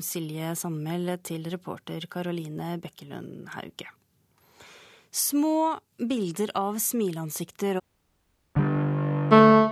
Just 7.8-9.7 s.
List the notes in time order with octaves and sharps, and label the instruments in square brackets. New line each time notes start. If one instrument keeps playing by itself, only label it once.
[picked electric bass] D3 G3
[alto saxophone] A3